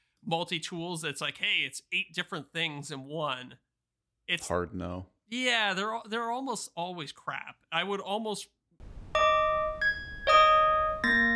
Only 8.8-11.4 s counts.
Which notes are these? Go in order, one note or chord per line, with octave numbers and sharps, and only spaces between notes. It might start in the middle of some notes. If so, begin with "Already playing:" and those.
D#5 D6
G#6
C#5 D#5 D#6
A#3 A6 A#6